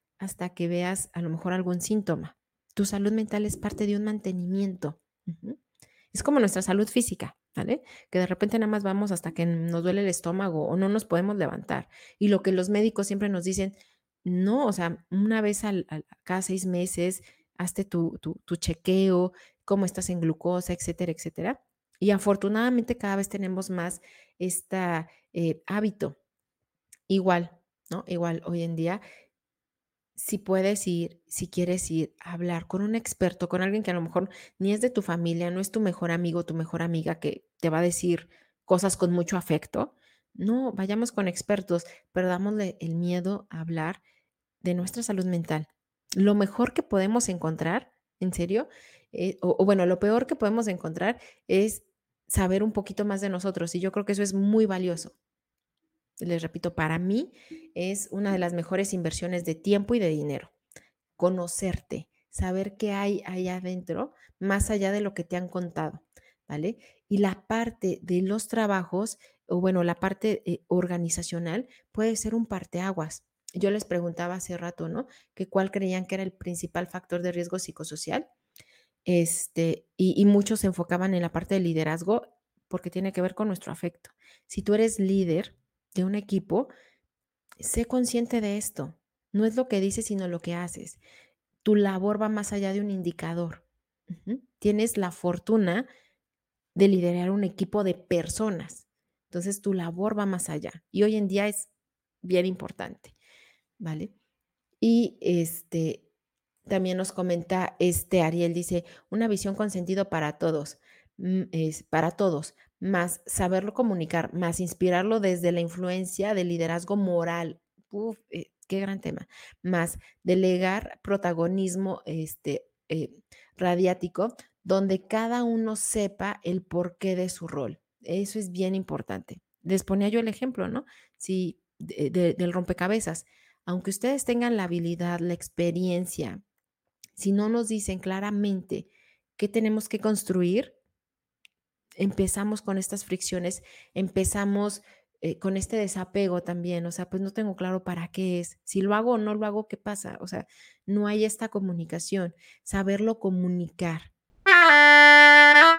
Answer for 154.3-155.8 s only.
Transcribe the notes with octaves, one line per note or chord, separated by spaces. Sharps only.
G4
F4
E4
D4
D4
E4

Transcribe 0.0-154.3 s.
hasta que veas a lo mejor algún síntoma. Tu salud mental es parte de un mantenimiento. Es como nuestra salud física, ¿vale? Que de repente nada más vamos hasta que nos duele el estómago o no nos podemos levantar. Y lo que los médicos siempre nos dicen, no, o sea, una vez al, cada seis meses, hazte tu, tu chequeo, cómo estás en glucosa, etcétera, etcétera. Y afortunadamente cada vez tenemos más este hábito. Igual, ¿no? Igual hoy en día, si puedes ir, si quieres ir a hablar con un experto, con alguien que a lo mejor ni es de tu familia, no es tu mejor amigo, tu mejor amiga que te va a decir cosas con mucho afecto. No, vayamos con expertos, pero dámosle el miedo a hablar de nuestra salud mental. Lo mejor que podemos encontrar en serio, eh, o, bueno, lo peor que podemos encontrar es saber un poquito más de nosotros y yo creo que eso es muy valioso. Les repito, para mí es una de las mejores inversiones de tiempo y de dinero. Conocerte, saber qué hay allá adentro, más allá de lo que te han contado, ¿vale? Y la parte de los trabajos, o bueno, la parte eh, organizacional puede ser un parteaguas. Yo les preguntaba hace rato, ¿no? Que cuál creían que era el principal factor de riesgo psicosocial. Este, y, muchos se enfocaban en la parte de liderazgo porque tiene que ver con nuestro afecto. Si tú eres líder de un equipo, sé consciente de esto. No es lo que dices, sino lo que haces. Tu labor va más allá de un indicador. Tienes la fortuna de liderar un equipo de personas. Entonces, tu labor va más allá. Y hoy en día es bien importante. ¿Vale? Y este, también nos comenta este Ariel, dice, una visión con sentido para todos. Mm, es para todos, más saberlo comunicar, más inspirarlo desde la influencia del liderazgo moral. Uf, eh, qué gran tema. Más delegar protagonismo este, eh, radiático, donde cada uno sepa el porqué de su rol. Eso es bien importante. Les ponía yo el ejemplo, ¿no? Si del rompecabezas, aunque ustedes tengan la habilidad, la experiencia, si no nos dicen claramente qué tenemos que construir, empezamos con estas fricciones, empezamos eh, con este desapego también, o sea, pues no tengo claro para qué es, si lo hago o no lo hago, ¿qué pasa? O sea, no hay esta comunicación, saberlo comunicar,